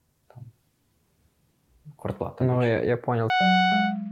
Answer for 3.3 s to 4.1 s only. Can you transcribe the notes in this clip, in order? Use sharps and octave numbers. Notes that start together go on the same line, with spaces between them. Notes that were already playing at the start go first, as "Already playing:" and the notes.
Already playing: F#5
F#3
G#3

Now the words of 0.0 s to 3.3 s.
там, квартплата. Ну, я, я понял,